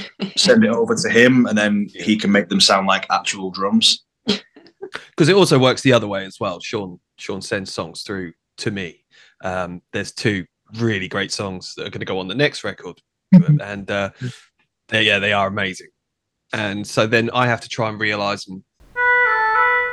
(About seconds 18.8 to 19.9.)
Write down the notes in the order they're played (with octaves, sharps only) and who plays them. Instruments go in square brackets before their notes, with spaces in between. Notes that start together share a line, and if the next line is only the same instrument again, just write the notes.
[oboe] B4
A4
B4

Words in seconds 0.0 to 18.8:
send it over to him, and then he can make them sound like actual drums. because it also works the other way as well. Sean Sean sends songs through to me. Um, there's two really great songs that are going to go on the next record, and uh, they, yeah, they are amazing. And so then I have to try and realize them